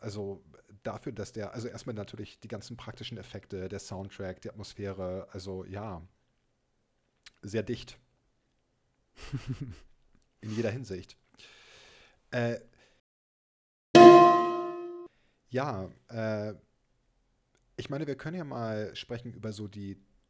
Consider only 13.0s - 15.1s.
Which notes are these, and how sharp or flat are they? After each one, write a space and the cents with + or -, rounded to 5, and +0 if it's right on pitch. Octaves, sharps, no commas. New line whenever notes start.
F4 +0 D#5 +40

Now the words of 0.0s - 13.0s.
Also dafür, dass der, also erstmal natürlich die ganzen praktischen Effekte, der Soundtrack, die Atmosphäre, also ja, sehr dicht. In jeder Hinsicht. Äh,